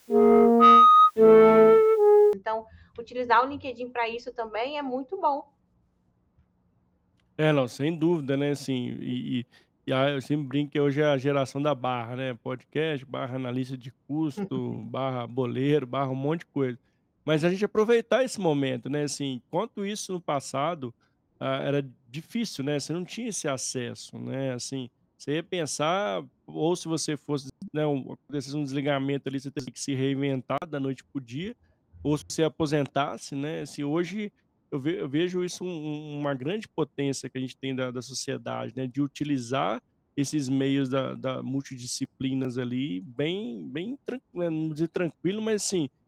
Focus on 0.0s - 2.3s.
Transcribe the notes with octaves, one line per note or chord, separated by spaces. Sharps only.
A#3 G#4
D#6
E2 A3 A4
G#4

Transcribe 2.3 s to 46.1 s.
Então, utilizar o LinkedIn para isso também é muito bom. É, não, sem dúvida, né? Assim, e, e, e eu sempre brinco que hoje é a geração da barra, né? Podcast, barra analista de custo, barra boleiro, barra um monte de coisa. Mas a gente aproveitar esse momento, né? Assim, quanto isso no passado ah, era difícil, né? Você não tinha esse acesso, né? Assim, você ia pensar, ou se você fosse, né, um, um desligamento ali, você teria que se reinventar da noite para o dia, ou se você aposentasse, né? Se hoje eu, ve, eu vejo isso um, uma grande potência que a gente tem da, da sociedade, né? De utilizar esses meios da, da multidisciplinas ali, bem, bem tranquilo, não dizer tranquilo, mas assim,